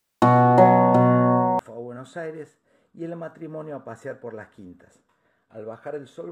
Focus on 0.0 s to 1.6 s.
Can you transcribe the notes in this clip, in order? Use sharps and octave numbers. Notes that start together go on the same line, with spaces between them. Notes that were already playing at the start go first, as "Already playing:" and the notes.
B2 F#4
F#3
B2